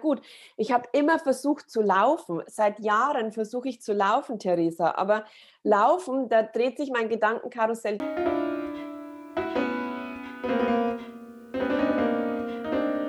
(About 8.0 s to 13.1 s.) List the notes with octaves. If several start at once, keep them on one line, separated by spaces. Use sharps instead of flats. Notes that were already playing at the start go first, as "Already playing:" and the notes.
Already playing: C#4 D#4
F4
D4 E4
E4 F#4
B3 C#4
B3
A#3 C4
B3
A#3
C4
B3 C#4
C4 D4
C#4 D#4
B3
A#3 C4
D#4
C4 D4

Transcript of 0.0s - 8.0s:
gut. Ich habe immer versucht zu laufen. Seit Jahren versuche ich zu laufen, Theresa. Aber laufen, da dreht sich mein Gedankenkarussell